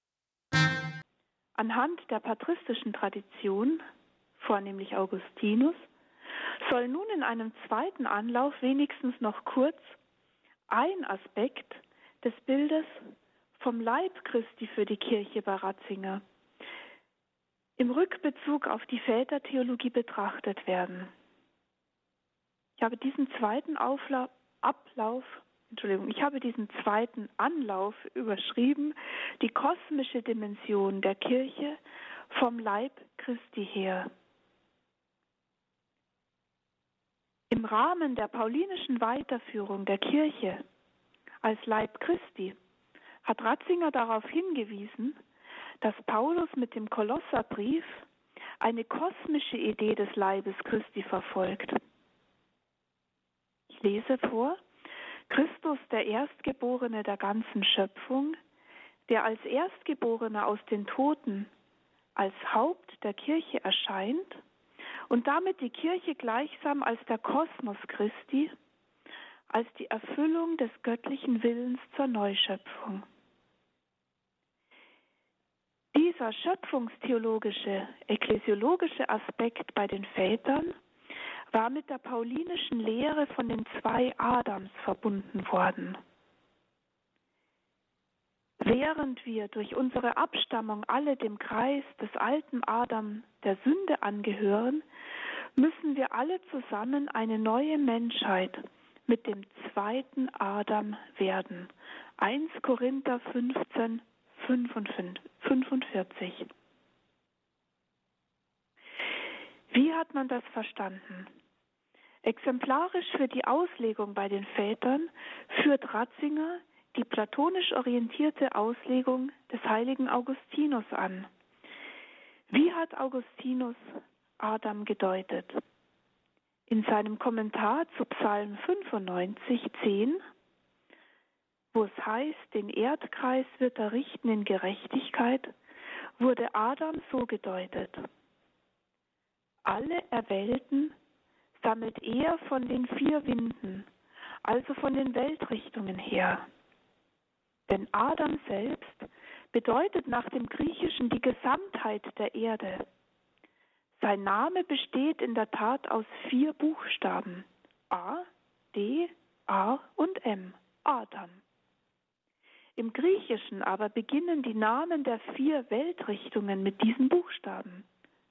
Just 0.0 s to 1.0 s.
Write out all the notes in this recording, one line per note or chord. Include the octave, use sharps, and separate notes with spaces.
D#3 C4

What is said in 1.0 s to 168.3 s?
anhand der patristischen Tradition, vornehmlich Augustinus, soll nun in einem zweiten Anlauf wenigstens noch kurz ein Aspekt des Bildes vom Leib Christi für die Kirche bei Ratzinger im Rückbezug auf die Vätertheologie betrachtet werden. Ich habe diesen zweiten Aufla Ablauf, Entschuldigung, ich habe diesen zweiten Anlauf überschrieben, die kosmische Dimension der Kirche vom Leib Christi her. Im Rahmen der paulinischen Weiterführung der Kirche als Leib Christi hat Ratzinger darauf hingewiesen, dass Paulus mit dem Kolosserbrief eine kosmische Idee des Leibes Christi verfolgt. Ich lese vor, Christus, der Erstgeborene der ganzen Schöpfung, der als Erstgeborener aus den Toten, als Haupt der Kirche erscheint und damit die Kirche gleichsam als der Kosmos Christi, als die Erfüllung des göttlichen Willens zur Neuschöpfung. Dieser schöpfungstheologische, ekklesiologische Aspekt bei den Vätern war mit der paulinischen Lehre von den zwei Adams verbunden worden. Während wir durch unsere Abstammung alle dem Kreis des alten Adam der Sünde angehören, müssen wir alle zusammen eine neue Menschheit mit dem zweiten Adam werden. 1 Korinther 15, 45. Wie hat man das verstanden? Exemplarisch für die Auslegung bei den Vätern führt Ratzinger die platonisch orientierte Auslegung des heiligen Augustinus an. Wie hat Augustinus Adam gedeutet? In seinem Kommentar zu Psalm 95, 10 wo es heißt, den Erdkreis wird er richten in Gerechtigkeit, wurde Adam so gedeutet. Alle Erwählten sammelt er von den vier Winden, also von den Weltrichtungen her. Denn Adam selbst bedeutet nach dem Griechischen die Gesamtheit der Erde. Sein Name besteht in der Tat aus vier Buchstaben A, D, A und M, Adam. Im Griechischen aber beginnen die Namen der vier Weltrichtungen mit diesen Buchstaben.